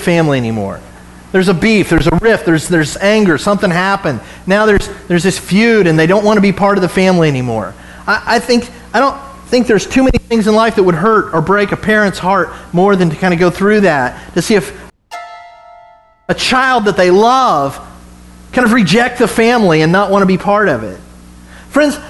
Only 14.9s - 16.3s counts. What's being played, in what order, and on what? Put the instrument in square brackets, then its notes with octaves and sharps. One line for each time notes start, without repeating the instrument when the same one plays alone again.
[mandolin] E5 F5 A5 A#5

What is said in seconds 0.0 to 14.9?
family anymore. There's a beef, there's a rift, there's, there's anger, something happened. Now there's, there's this feud, and they don't want to be part of the family anymore. I, I, think, I don't think there's too many things in life that would hurt or break a parent's heart more than to kind of go through that, to see if